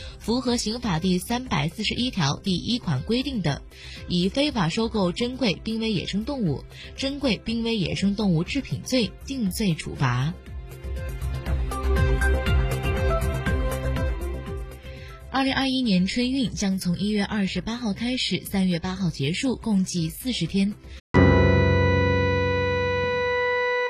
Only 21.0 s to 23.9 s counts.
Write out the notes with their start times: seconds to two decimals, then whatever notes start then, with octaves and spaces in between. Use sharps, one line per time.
21.14 C#2 F#2 C3 B4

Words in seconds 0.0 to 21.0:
符合刑法第三百四十一条第一款规定的，以非法收购珍贵濒危野生动物、珍贵濒危野生动物制品罪定罪处罚。二零二一年春运将从一月二十八号开始，三月八号结束，共计四十天。